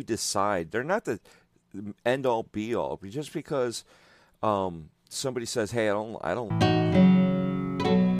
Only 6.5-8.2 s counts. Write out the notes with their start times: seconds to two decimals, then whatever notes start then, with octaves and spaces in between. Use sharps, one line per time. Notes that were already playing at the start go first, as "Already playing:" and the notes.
Already playing: A2 E3
6.61 D#4 F#4
6.92 C#3 F#3
7.80 B4
7.84 B2 F#4 A4
7.88 F#3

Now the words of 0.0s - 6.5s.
decide. They're not the end all be all. Just because um, somebody says, "Hey, I don't I don't